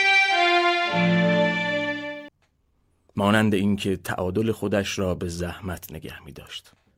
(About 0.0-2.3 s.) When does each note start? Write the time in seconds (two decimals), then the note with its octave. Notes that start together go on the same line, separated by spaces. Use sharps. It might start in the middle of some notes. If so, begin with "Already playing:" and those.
Already playing: G4 G5
0.35 F4 F5
0.90 A2 F3 A3 D4 D5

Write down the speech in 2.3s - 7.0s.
مانند اینکه تعادل خودش را به زحمت نگه می داشت.